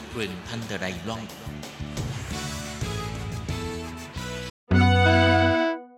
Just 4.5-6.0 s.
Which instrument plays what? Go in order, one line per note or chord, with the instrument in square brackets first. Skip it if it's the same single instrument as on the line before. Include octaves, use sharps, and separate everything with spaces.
[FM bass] F#2 [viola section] B3 F#5
[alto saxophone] E4